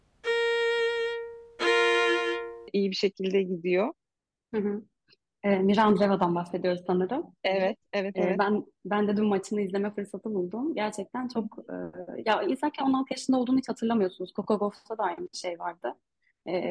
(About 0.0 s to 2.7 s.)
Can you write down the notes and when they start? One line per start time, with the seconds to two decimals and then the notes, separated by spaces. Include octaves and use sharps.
0.25 A#4
1.60 F4 A#4